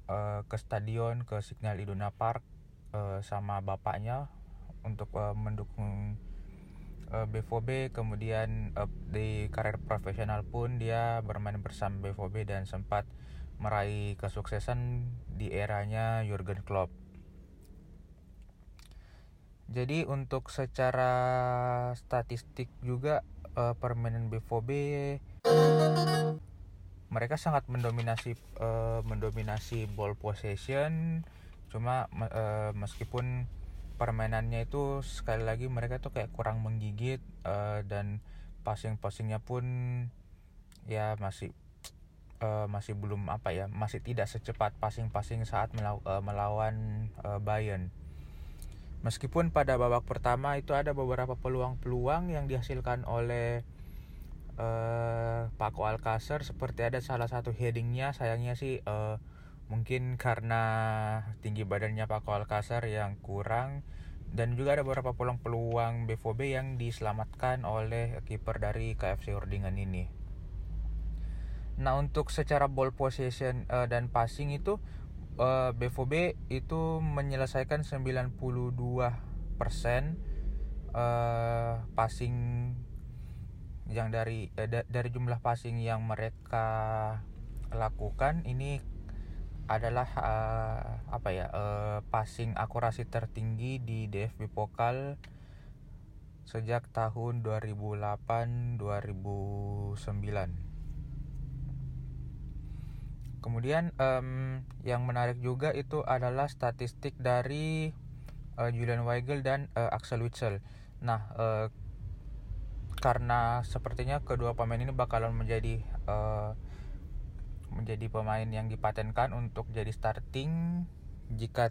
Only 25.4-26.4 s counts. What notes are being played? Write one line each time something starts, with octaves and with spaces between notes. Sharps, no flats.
D#3 F#3 A#3 C4
C4
C#4
D#4
F4
F#4
G#4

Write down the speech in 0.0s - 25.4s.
uh, ke stadion ke Signal Iduna Park uh, sama bapaknya untuk uh, mendukung uh, eh, BVB kemudian uh, di karir profesional pun dia bermain bersama BVB dan sempat meraih kesuksesan di eranya Jurgen Klopp. Jadi untuk secara statistik juga uh, permainan BVB